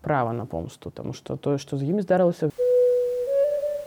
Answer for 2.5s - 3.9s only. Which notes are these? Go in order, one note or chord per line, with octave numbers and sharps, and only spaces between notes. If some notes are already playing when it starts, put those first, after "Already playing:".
B4
C#5
D5
D5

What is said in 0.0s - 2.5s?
права на помсту тому что тое што з імі здарылася